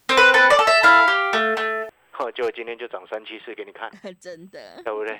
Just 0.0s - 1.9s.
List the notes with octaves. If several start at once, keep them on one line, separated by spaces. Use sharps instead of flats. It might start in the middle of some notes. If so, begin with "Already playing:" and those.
C4
B4
A4 B4
D5
A4
E5
E4 F5
G4
A3
A3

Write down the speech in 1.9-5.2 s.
呵，结果今天就涨三七四给你看， 真的，对不对？